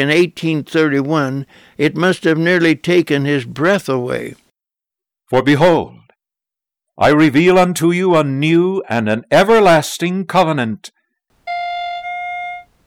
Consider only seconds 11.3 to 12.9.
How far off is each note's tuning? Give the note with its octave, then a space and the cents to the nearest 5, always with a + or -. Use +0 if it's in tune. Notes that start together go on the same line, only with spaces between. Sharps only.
F5 +10
F5 +30